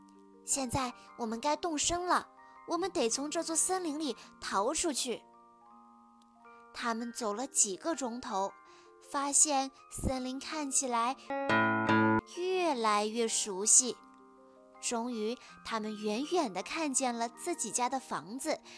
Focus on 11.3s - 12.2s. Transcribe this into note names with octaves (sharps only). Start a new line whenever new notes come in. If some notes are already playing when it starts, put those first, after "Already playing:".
Already playing: C#4
A2
A2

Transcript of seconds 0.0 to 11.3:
：“现在我们该动身了。”我们得从这座森林里逃出去。他们走了几个钟头，发现森林看起来